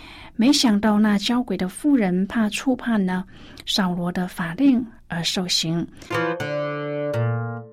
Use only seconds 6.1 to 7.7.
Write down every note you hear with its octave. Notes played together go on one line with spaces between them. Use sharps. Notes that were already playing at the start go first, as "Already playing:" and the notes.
E3 F3 F4
D3
A#2